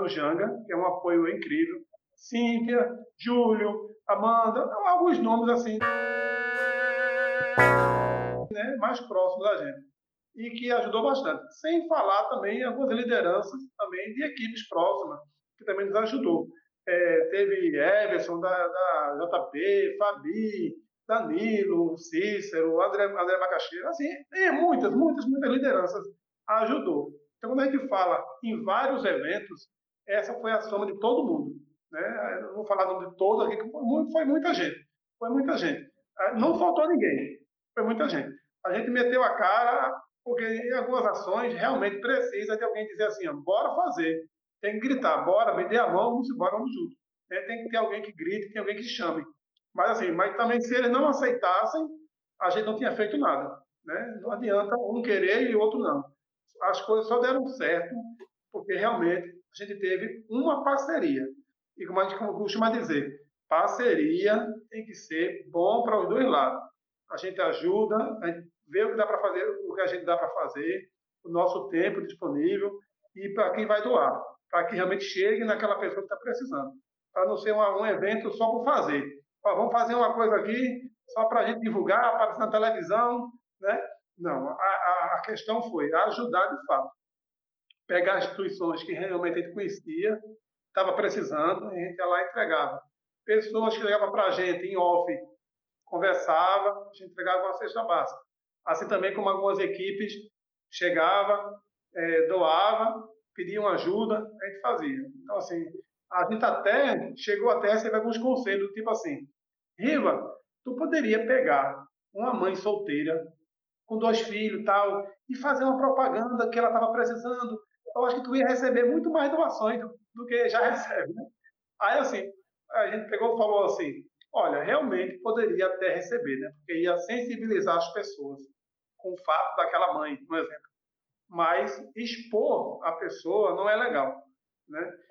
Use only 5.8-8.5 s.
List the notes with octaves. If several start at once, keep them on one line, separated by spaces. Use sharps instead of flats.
A#3 B3 A#4 C#5
C5
B1 B2 C#4 C#5
A#2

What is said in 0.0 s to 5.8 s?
no Janga, que é um apoio incrível. Cíntia, Júlio, Amanda, alguns nomes assim,